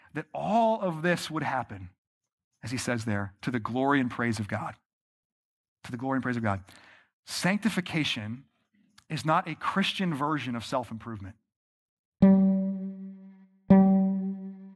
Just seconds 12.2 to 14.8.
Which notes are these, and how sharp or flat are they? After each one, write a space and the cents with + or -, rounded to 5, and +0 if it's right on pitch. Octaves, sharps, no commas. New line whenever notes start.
G3 -35
G3 -35